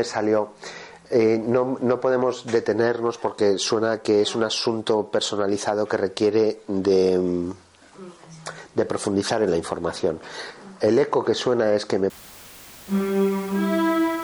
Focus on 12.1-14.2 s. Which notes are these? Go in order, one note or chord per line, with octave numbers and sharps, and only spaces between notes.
G3
E4